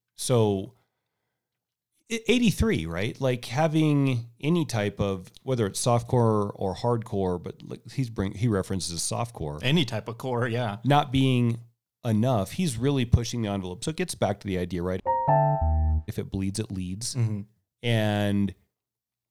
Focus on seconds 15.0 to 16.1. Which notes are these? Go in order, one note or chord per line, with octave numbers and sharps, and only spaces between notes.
C5 A#5
D3 E5 G5 A5
D#2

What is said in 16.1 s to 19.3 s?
If it bleeds, it leads. Mm-hmm. and